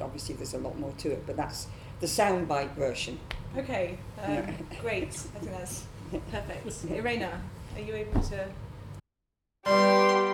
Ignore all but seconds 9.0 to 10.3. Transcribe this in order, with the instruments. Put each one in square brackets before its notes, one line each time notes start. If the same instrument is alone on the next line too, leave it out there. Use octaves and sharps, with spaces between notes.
[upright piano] G3 [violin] B3 G4 [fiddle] C6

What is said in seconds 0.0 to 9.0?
Obviously, there's a lot more to it, but that's the soundbite version. Okay, um, great. I think that's perfect. Irena, are you able to